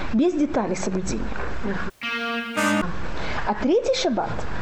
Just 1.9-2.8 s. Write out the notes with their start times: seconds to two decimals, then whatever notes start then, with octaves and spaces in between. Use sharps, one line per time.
2.03 A#3
2.57 G#2 D4 D#4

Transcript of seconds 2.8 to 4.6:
А третий шаббат,